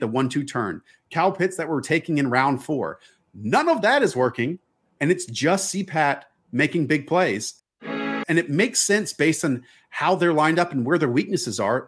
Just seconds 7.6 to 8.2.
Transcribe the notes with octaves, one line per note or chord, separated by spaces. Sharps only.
E3 A3 C#4 G#4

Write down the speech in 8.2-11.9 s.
And it makes sense based on how they're lined up and where their weaknesses are,